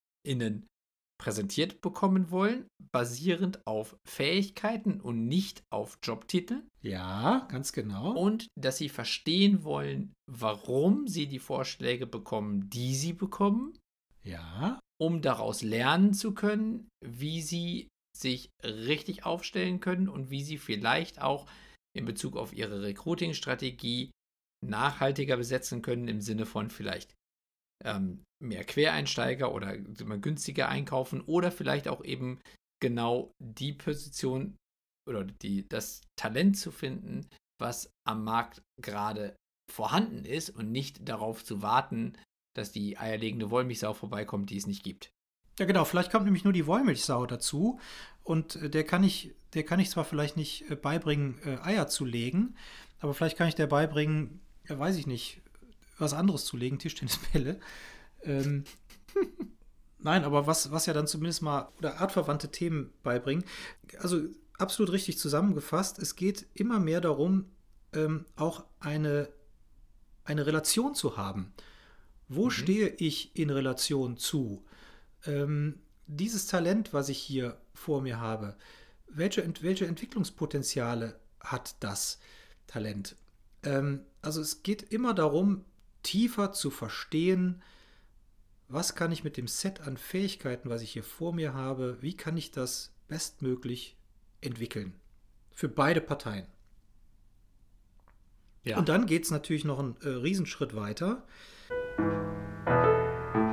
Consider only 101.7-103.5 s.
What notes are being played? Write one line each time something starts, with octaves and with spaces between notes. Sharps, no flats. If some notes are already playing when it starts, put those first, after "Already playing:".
Already playing: B4
G#2 E3
E2 B2 B4
A4
A2